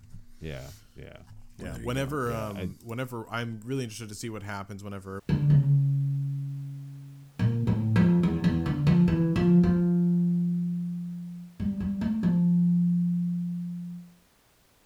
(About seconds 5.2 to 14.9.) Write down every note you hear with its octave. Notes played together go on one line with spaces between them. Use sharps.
D3
C#3
A#2
A2
F2
E2
E2
D3
F3
E3
F3
F3
G3
G3
A3
F3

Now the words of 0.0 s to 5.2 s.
Yeah. Yeah. yeah. there you Whenever, Yeah, um, I- whenever I'm really interested to see what happens whenever